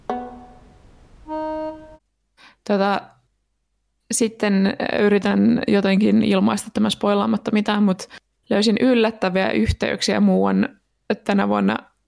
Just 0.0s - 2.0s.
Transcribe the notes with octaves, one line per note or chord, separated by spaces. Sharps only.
B3
D#4